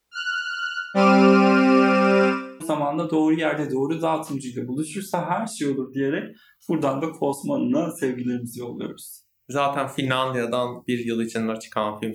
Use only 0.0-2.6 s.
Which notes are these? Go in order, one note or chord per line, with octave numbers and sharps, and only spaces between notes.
F6 F#6
G3 C4 D6 F6 D#7 E7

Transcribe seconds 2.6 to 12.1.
zamanda doğru yerde doğru dağıtımcıyla buluşursa her şey olur diyerek buradan da Kosman'ına sevgilerimizi yolluyoruz. Zaten Finlandiya'dan bir yıl içinde çıkan film